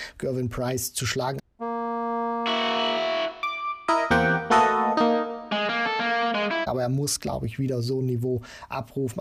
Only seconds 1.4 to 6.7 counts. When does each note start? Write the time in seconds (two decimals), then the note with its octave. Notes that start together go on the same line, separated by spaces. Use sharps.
1.60 A#3
2.47 E4 F#4
3.43 D6
3.88 E4 A#4 D#5
4.10 E2 A#3 C4 G4 F#5 G5
4.50 A3 A#3 F#4 A4 B4 D#5
4.97 A#3 D#4
5.52 G#3
5.69 A#3
5.86 A4
5.99 A#3
6.35 G#3
6.51 E4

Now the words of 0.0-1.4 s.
Gervin Price zu schlagen.